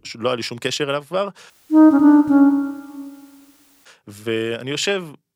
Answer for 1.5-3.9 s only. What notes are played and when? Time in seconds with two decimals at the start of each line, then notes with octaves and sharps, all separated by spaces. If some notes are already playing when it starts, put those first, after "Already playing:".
1.71 D#4
1.92 C#4
2.00 D4
2.29 C#4